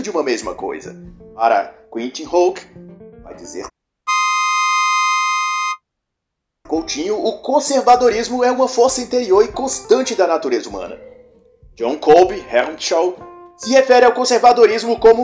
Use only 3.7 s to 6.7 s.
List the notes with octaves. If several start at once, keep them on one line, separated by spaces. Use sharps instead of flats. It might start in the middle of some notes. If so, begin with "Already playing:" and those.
C6 D#6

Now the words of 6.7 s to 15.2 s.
Coutinho, o conservadorismo é uma força interior e constante da natureza humana. John Colby Hermshaw se refere ao conservadorismo como